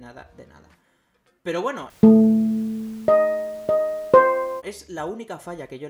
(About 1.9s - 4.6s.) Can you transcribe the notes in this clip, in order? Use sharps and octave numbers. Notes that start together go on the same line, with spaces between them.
A3
D#5
D#5
C5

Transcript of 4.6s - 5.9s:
es la única falla que yo